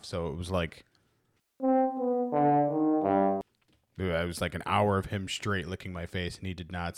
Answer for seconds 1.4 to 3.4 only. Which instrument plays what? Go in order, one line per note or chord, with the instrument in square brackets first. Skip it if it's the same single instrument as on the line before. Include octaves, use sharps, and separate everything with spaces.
[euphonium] C4
B3
D3
D#3
G2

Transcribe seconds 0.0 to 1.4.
So it was like,